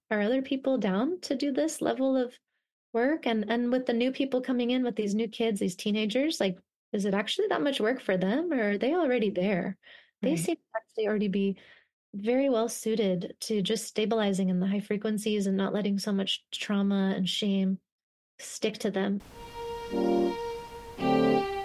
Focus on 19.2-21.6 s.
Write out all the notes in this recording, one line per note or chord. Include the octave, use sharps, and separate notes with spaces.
A#4
G3 A#3 C#4 F4
D3 F#3 A3 C4 G4